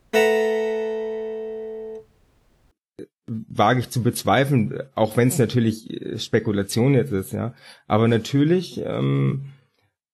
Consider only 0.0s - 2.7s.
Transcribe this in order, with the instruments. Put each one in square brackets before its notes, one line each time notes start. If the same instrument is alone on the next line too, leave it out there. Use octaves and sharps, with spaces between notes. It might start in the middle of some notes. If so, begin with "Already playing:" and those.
[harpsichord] A3 B4 F#5 A5 A#5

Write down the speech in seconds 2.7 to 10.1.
wage ich zu bezweifeln, auch wenn es natürlich äh, Spekulation jetzt ist, ja. Aber natürlich ähm,